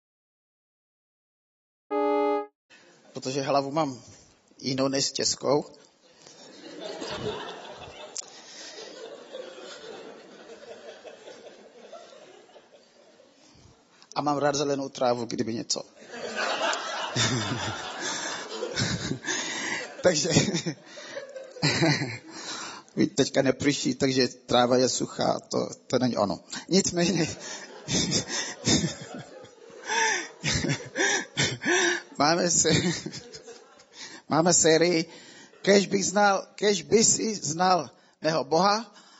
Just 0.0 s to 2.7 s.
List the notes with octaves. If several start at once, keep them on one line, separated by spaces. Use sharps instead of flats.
D4 G#4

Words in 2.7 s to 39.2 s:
protože hlavu mám jinou než českou. A mám rád zelenou trávu, kdyby něco. takže teďka neprší, takže tráva je suchá, to, to není ono. Nicméně, máme se, máme sérii, kež bych znal, kež by si znal mého Boha